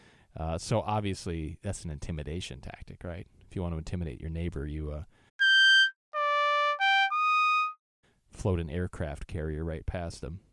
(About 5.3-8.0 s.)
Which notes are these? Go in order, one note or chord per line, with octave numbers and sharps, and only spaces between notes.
G6
D5
G5
D#6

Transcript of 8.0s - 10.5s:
float an aircraft carrier right past them.